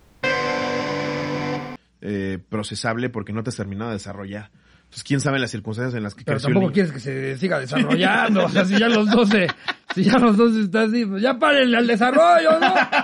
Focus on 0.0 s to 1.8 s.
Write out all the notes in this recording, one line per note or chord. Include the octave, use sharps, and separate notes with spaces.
D3 B3 C5